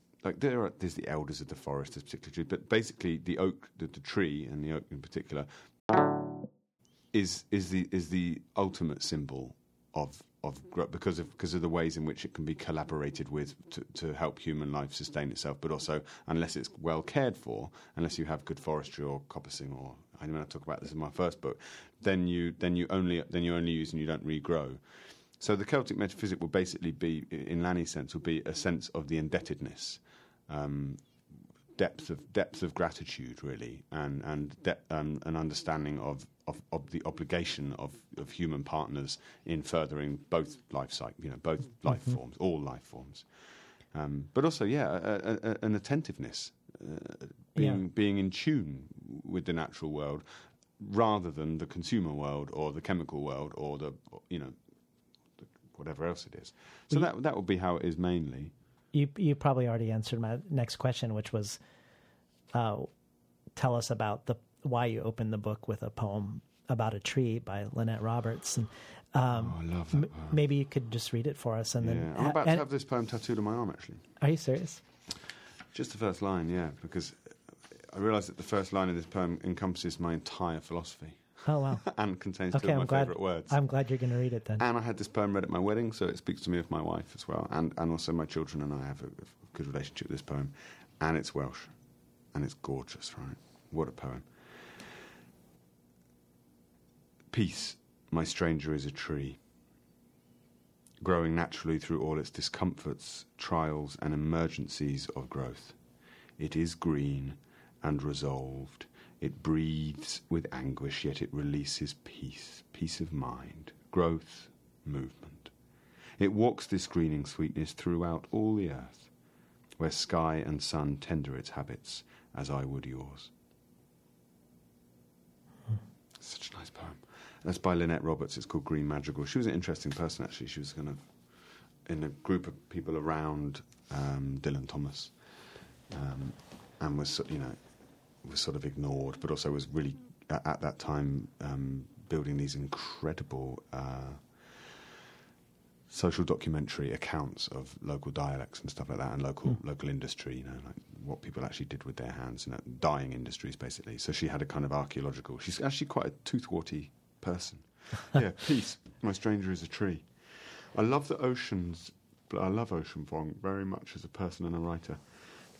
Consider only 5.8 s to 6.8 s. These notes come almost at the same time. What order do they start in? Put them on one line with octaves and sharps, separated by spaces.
A2 F#3 D3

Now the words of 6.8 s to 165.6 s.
is is the is the ultimate symbol of of because of because of the ways in which it can be collaborated with to, to help human life sustain itself, but also unless it's well cared for, unless you have good forestry or coppicing or I mean I talk about this in my first book, then you then you only then you only use and you don't regrow. So the Celtic metaphysic will basically be, in Lanny's sense, will be a sense of the indebtedness, um, depth of depth of gratitude, really, and and de- um, an understanding of, of, of the obligation of, of human partners in furthering both life cycle, you know, both life forms, all life forms, um, but also, yeah, a, a, a, an attentiveness, uh, being Yeah. being in tune with the natural world, rather than the consumer world or the chemical world or the you know the- whatever else it is. So that that would be how it is mainly. You you probably already answered my next question, which was, uh, tell us about the why you opened the book with a poem about a tree by Lynette Roberts, and um, Oh, I love that m- maybe you could just read it for us, and Yeah, then I'm about and- to have this poem tattooed on my arm. Actually, Are you serious? just the first line, yeah, because I realise that the first line of this poem encompasses my entire philosophy Oh wow. and contains Okay, two of my I'm glad. favourite words. I'm glad you're going to read it then. and I had this poem read at my wedding, so it speaks to me of my wife as well, and, and also my children and I have a, a good relationship with this poem, and it's Welsh, and it's gorgeous, right? What a poem. Peace, my stranger, is a tree, growing naturally through all its discomforts, trials, and emergencies of growth. It is green and resolved. It breathes with anguish, yet it releases peace, peace of mind, growth, movement. It walks this greening sweetness throughout all the earth, where sky and sun tender its habits, as I would yours. Such a nice poem. That's by Lynette Roberts. It's called Green Madrigal. She was an interesting person, actually. She was kind of in a group of people around um, Dylan Thomas, um, and was you know was sort of ignored, but also was really at, at that time um, building these incredible uh, social documentary accounts of local dialects and stuff like that, and local local industry. You know, like what people actually did with their hands, and you know, dying industries basically. So she had a kind of archaeological. She's actually quite a toothwarty person. yeah, peace. My stranger is a tree. I love the oceans. I love Ocean Vuong very much as a person and a writer,